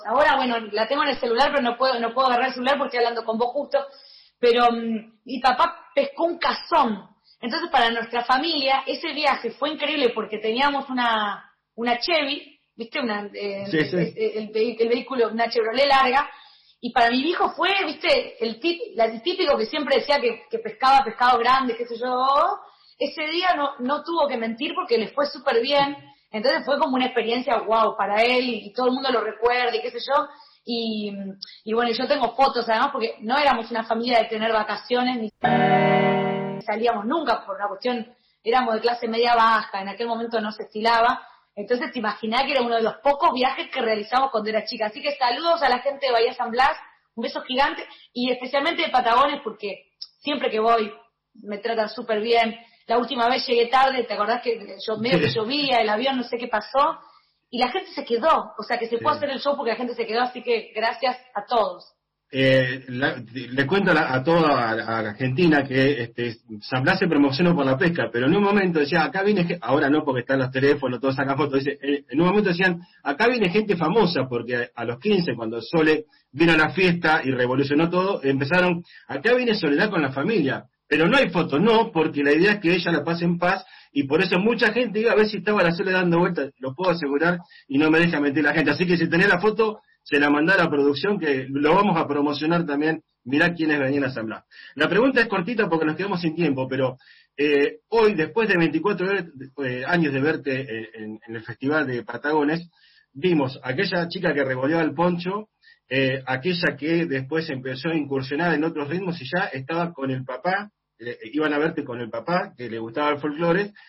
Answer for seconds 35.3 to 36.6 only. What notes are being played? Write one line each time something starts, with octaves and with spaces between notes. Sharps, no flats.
D#3 G3 A#3 F#5 G6 A6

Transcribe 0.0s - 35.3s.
Ahora, bueno, la tengo en el celular, pero no puedo, no puedo agarrar el celular porque estoy hablando con vos justo. Pero mm, mi papá pescó un cazón. Entonces, para nuestra familia, ese viaje fue increíble porque teníamos una, una Chevy ¿viste? Una, eh, El, vehículo, una Chevrolet larga. Y para mi hijo fue, ¿viste? El, típico que siempre decía que, pescaba pescado grande, qué sé yo. Ese día no, no tuvo que mentir porque le fue súper bien. Entonces fue como una experiencia wow para él y, todo el mundo lo recuerda y qué sé yo. Y, y bueno, yo tengo fotos además porque no éramos una familia de tener vacaciones ni